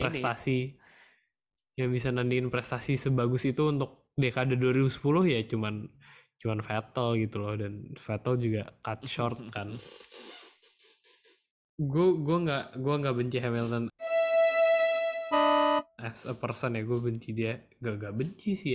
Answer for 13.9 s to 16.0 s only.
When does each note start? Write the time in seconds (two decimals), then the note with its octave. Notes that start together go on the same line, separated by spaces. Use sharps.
14.05 E5
15.32 D4 D#5 B5